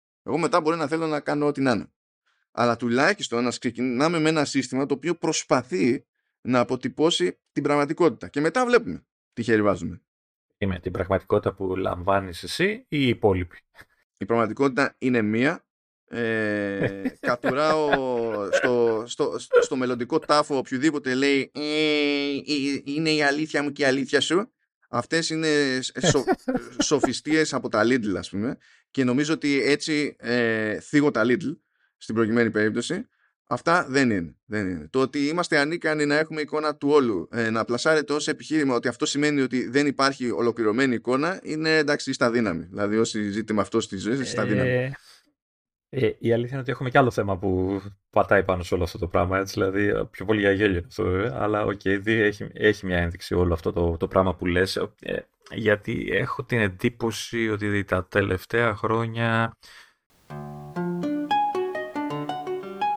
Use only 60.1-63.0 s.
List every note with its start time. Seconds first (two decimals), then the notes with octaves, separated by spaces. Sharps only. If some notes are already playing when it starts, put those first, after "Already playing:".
60.30 D2
60.76 F3
61.03 D4
61.31 G#5
61.55 F#4
61.75 D#5
61.96 D4
62.10 D3
62.29 F#5
62.47 F#4
62.63 G3
62.81 G#5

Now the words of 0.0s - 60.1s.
Εγώ μετά μπορεί να θέλω να κάνω ό,τι να είναι αλλά τουλάχιστον να ξεκινάμε με ένα σύστημα το οποίο προσπαθεί να αποτυπώσει την πραγματικότητα. Και μετά βλέπουμε τι χέρι βάζουμε. Είμαι την πραγματικότητα που λαμβάνεις εσύ ή οι υπόλοιποι. Η πραγματικότητα είναι μία. Ε, κατουράω στο, στο, στο μελλοντικό τάφο οποιοδήποτε λέει ε, είναι η αλήθεια μου και η αλήθεια σου αυτές είναι σο, σοφιστίες από τα Lidl ας πούμε και νομίζω ότι έτσι ε, θίγω τα Lidl στην προκειμένη περίπτωση. Αυτά δεν είναι, δεν είναι. Το ότι είμαστε ανίκανοι να έχουμε εικόνα του όλου, ε, να πλασάρετε ως επιχείρημα ότι αυτό σημαίνει ότι δεν υπάρχει ολοκληρωμένη εικόνα, είναι εντάξει στα δύναμη. Δηλαδή, όσοι ζείτε με αυτό στη ζωή, στα δύναμη. Ε, ε, η αλήθεια είναι ότι έχουμε και άλλο θέμα που πατάει πάνω σε όλο αυτό το πράγμα. Έτσι, δηλαδή, πιο πολύ για γέλιο αυτό, ε, αλλά OK, okay, έχει, έχει μια ένδειξη όλο αυτό το, το πράγμα που λες. Ε, γιατί έχω την εντύπωση ότι τα τελευταία χρόνια